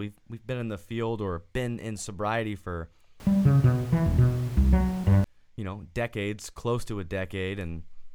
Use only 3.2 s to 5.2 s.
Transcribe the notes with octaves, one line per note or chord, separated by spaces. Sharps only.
G3
C#3
B2
E3
E1
B2
C2
F#3
G2